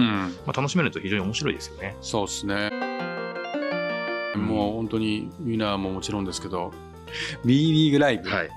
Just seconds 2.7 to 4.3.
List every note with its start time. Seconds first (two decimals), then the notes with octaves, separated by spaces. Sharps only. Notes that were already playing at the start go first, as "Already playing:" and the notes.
Already playing: B3 C5
2.82 G4
2.99 F3
3.17 A#3
3.35 F4 C5
3.44 F5
3.54 D4
3.62 C#5
3.71 F3 D5
3.89 A#3
4.07 F4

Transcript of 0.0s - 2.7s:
まあ、楽しめると非常に面白いですよね。そうですね。